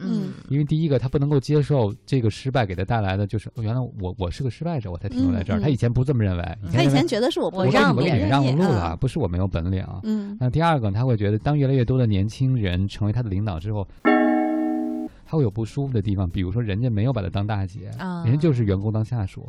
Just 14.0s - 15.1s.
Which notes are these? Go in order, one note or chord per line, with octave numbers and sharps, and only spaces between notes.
B3 D#4 G#4 D#5 F#5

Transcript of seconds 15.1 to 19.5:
他会有不舒服的地方，比如说人家没有把他当大姐，人家就是员工当下属。